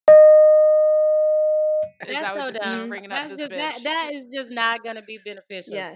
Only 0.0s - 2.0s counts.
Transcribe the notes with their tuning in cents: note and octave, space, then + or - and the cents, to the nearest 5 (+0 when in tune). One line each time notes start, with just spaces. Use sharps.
D#5 -20